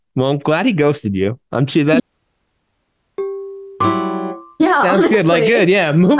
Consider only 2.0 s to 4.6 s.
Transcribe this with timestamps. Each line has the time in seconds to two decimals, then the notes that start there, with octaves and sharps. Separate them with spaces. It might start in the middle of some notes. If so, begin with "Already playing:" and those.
3.18 G4
3.80 F#3 G3 E4 C6 D6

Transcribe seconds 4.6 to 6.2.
Yeah, sounds good. Like, good. Yeah. Move